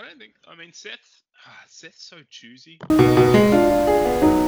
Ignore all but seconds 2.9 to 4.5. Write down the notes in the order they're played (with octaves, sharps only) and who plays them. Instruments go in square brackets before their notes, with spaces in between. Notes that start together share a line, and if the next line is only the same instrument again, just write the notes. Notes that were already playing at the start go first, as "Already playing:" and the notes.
Already playing: [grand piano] D#4
[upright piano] B2
B2
G#3
[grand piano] D4 [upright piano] F4
[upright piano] F4
G#4
B3
[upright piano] F#3 [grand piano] D#4